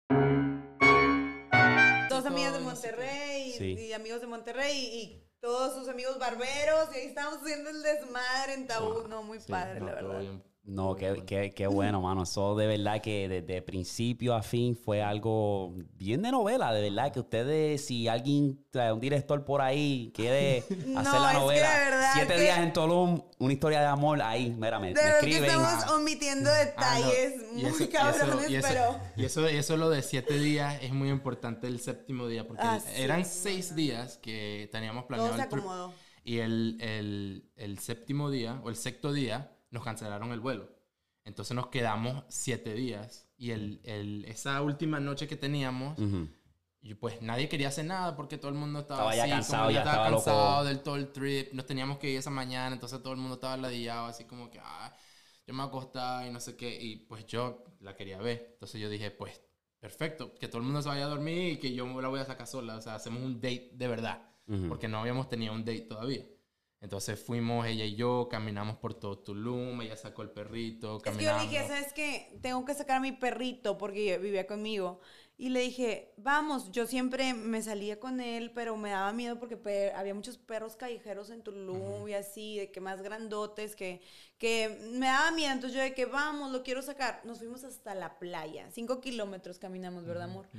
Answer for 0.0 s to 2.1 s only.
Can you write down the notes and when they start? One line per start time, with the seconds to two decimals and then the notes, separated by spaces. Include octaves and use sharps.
0.10 C#2 C#3
0.81 C#2 C#3 C#6
1.52 B1 B2 F#5
1.77 G5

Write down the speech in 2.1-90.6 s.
Dos amigas de todo, y no sé qué". Monterrey y- Sí. y, amigos de Monterrey y, y todos sus amigos barberos y ahí estábamos haciendo el desmadre en tabú. No, muy Sí, padre, no, la todo verdad. bien. No, qué, qué, qué bueno, mano. Eso de verdad que desde principio a fin fue algo bien de novela, de verdad. Que ustedes, si alguien, o sea, un director por ahí quiere hacer No, la es que novela, de verdad Siete que- días en Tulum, una historia de amor, ahí, mira, me, De me verdad que escriben. estamos ah, omitiendo Ah, no, detalles y muy eso- cabrones, y eso- pero... Y eso, eso lo de siete días es muy importante el séptimo día, porque Ah, el- eran sí, seis días que teníamos planeado. Todo se el acomodó. Y el, el, el séptimo día, o el sexto día, nos cancelaron el vuelo. Entonces nos quedamos siete días. Y el, el, esa última noche que teníamos, y pues nadie quería hacer nada porque todo el mundo estaba, Estaba ya así, cansado, como ya estaba loco. cansado del todo el trip. Nos teníamos que ir esa mañana, entonces todo el mundo estaba ladillado, así como que, ah, yo me acostaba y no sé qué. Y pues yo la quería ver. Entonces yo dije, pues, perfecto, que todo el mundo se vaya a dormir y que yo la voy a sacar sola. O sea, hacemos un date de verdad. Porque no habíamos tenido un date todavía. Entonces fuimos ella y yo, caminamos por todo Tulum, ella sacó el perrito, Es que yo caminamos. dije, ¿sabes qué? Tengo que sacar a mi perrito porque vivía conmigo. Y le dije, vamos, yo siempre me salía con él, pero me daba miedo porque había muchos perros callejeros en Tulum y así, de que más grandotes, que, que me daba miedo. Entonces yo de que vamos, lo quiero sacar. Nos fuimos hasta la playa. Cinco kilómetros caminamos, ¿verdad, amor?